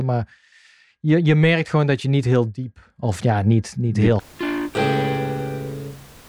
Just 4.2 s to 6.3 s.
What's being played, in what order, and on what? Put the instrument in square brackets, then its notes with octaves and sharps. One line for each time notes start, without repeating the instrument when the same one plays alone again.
[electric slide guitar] D4 F4
[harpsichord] C#2 A2 [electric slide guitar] G4 B4 G5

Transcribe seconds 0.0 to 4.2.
Maar je, je merkt gewoon dat je niet heel diep of ja, niet, niet Diep heel